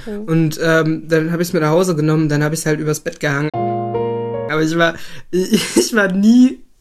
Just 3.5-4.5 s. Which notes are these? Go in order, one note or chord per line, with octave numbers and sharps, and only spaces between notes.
A#2 G#3 F4 F5
A#3 A#4
C#5